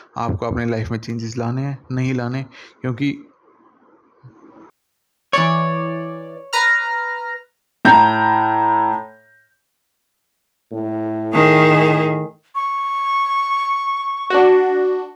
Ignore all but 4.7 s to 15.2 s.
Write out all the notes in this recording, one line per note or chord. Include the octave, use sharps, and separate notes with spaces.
E3 C#5 D5
B4 A#5 F6
A2 A#5 G6
A2
D#3 G#4
C#6
D4 F#4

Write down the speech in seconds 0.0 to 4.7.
आपको अपने लाइफ में चेंजेस लाने हैं, नहीं लाने क्योंकि